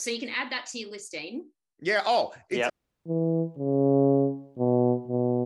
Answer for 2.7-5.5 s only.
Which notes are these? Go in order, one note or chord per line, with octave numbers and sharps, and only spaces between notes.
E3
C#3
B2
B2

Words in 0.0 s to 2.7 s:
So you can add that to your listing. Yeah. Oh, it's Yeah.